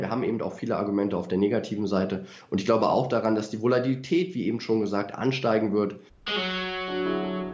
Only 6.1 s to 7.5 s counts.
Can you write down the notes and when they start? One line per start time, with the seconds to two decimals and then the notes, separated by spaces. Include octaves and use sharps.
6.28 G#3
6.36 F#3
6.88 D4 F#4
7.05 E4 G#4
7.23 F#4 A4